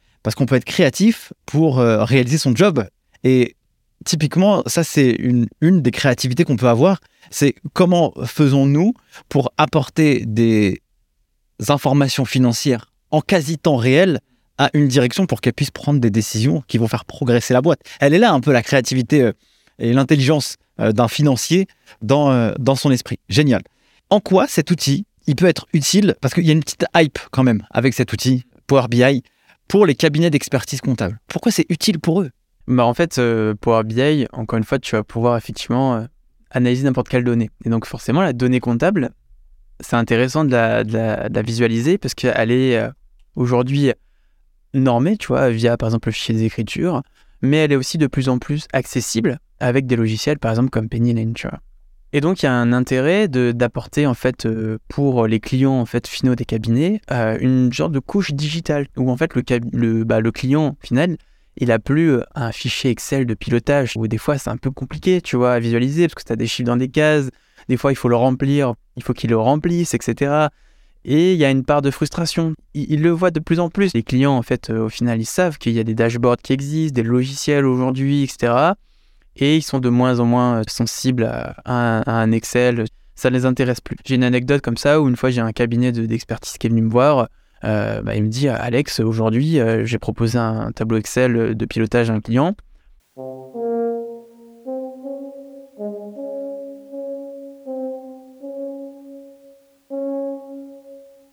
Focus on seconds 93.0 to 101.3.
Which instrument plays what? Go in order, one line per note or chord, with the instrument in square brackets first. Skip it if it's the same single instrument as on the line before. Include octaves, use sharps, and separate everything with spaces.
[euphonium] C3
A#3
C4
C#4
G#3
C#4
C#4
C4
C#4
C#4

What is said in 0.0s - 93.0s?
Parce qu'on peut être créatif pour réaliser son job. Et typiquement, ça, c'est une, une des créativités qu'on peut avoir. C'est comment faisons-nous pour apporter des informations financières en quasi temps réel à une direction pour qu'elle puisse prendre des décisions qui vont faire progresser la boîte. Elle est là un peu la créativité euh, et l'intelligence euh, d'un financier dans, euh, dans son esprit. Génial. En quoi cet outil, il peut être utile? Parce qu'il y a une petite hype quand même avec cet outil Power BI pour les cabinets d'expertise comptable. Pourquoi c'est utile pour eux? Bah En fait, Power BI, encore une fois, tu vas pouvoir effectivement analyser n'importe quelle donnée. Et donc forcément, la donnée comptable, c'est intéressant de la, visualiser parce qu'elle est aujourd'hui normée, tu vois, via par exemple le fichier d'écriture, mais elle est aussi de plus en plus accessible avec des logiciels, par exemple comme Pennylane, tu vois. Et donc il y a un intérêt d'apporter en fait euh, pour les clients en fait finaux des cabinets euh, une sorte de couche digitale où en fait le, le, bah, le client final il a plus euh, un fichier Excel de pilotage où des fois c'est un peu compliqué tu vois à visualiser parce que tu as des chiffres dans des cases des fois il faut le remplir il faut qu'il le remplisse etc et il y a une part de frustration il, il le voit de plus en plus les clients en fait euh, au final ils savent qu'il y a des dashboards qui existent des logiciels aujourd'hui etc et ils sont de moins en moins euh, sensibles à, un- Excel. Ça ne les intéresse plus. J'ai une anecdote comme ça où une fois j'ai un cabinet de- d'expertise qui est venu me voir. euh, bah, il me dit Alex, aujourd'hui j'ai proposé un tableau Excel de pilotage à un client.